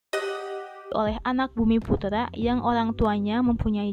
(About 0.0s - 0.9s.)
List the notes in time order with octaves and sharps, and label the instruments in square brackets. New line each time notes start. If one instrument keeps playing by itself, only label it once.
[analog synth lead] G4 [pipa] D#5 F#5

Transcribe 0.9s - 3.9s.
oleh anak bumi putra yang orang tuanya mempunyai